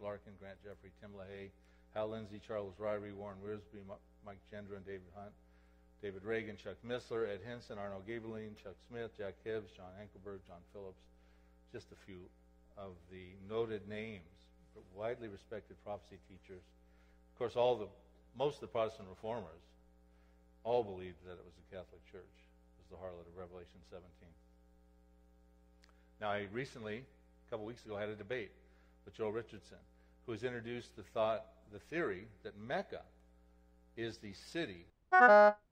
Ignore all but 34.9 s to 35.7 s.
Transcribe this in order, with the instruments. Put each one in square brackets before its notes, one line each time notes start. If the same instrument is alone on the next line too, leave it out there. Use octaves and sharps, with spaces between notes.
[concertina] F#4
B3
G#3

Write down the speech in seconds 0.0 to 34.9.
Larkin, Grant Jeffrey, Tim LaHaye, Hal Lindsey, Charles Ryrie, Warren Wiersbe, Mike Gendron, and David Hunt. David Reagan, Chuck Missler, Ed Hindson, Arnold Gaebelein, Chuck Smith, Jack Hibbs, John Ankerberg, John Phillips, just a few of the noted names, but widely respected prophecy teachers. Of course, all the most of the Protestant reformers all believed that it was the Catholic Church was the harlot of Revelation 17. Now, I recently, a couple weeks ago, had a debate with Joel Richardson, who has introduced the thought, the theory that Mecca is the city,